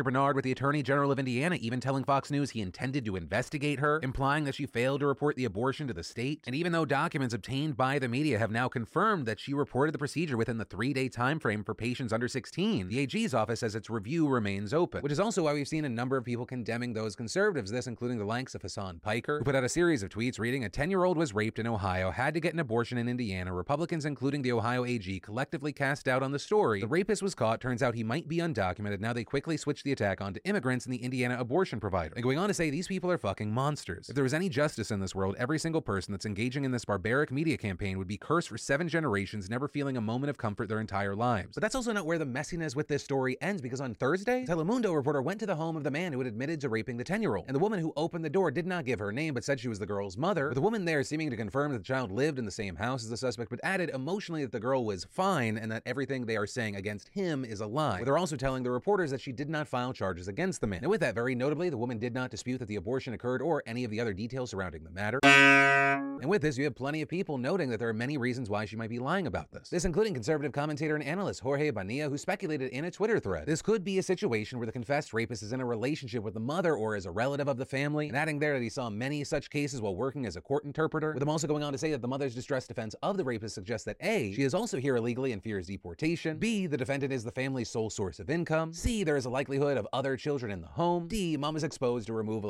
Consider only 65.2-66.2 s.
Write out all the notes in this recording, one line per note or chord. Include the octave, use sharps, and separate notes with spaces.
C#3